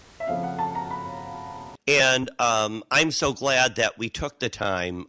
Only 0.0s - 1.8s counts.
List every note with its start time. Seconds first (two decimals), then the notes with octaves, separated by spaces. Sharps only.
0.20 E5
0.27 F2 C#3 F3 A3 C#4 F5
0.43 F#5
0.59 A5
0.75 A#5
0.91 B5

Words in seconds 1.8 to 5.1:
And um, I'm so glad that we took the time.